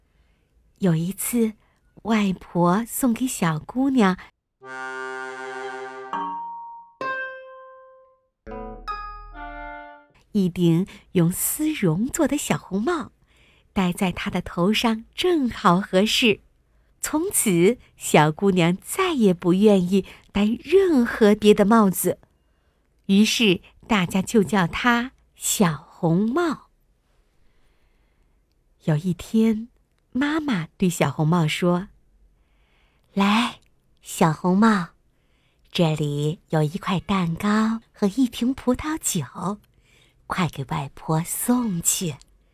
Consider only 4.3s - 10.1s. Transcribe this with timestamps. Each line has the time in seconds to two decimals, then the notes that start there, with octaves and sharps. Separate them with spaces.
4.63 C3 G4
6.13 A#5 C#6
7.01 C5
8.47 D#1 A2 B3
8.88 G#4 G#5 D#6
9.34 D4 F5